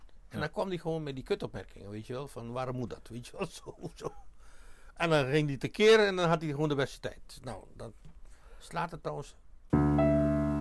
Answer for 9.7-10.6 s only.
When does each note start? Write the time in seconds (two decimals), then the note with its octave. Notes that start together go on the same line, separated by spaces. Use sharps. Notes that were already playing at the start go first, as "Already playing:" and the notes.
9.73 D2
9.98 E5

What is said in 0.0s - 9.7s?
En Ja. dan kwam hij gewoon met die kutopmerkingen, weet je wel. Van waarom moet dat, weet je wel. Zo, zo. En dan ging hij tekeer en dan had hij gewoon de beste tijd. Nou, dan slaat het trouwens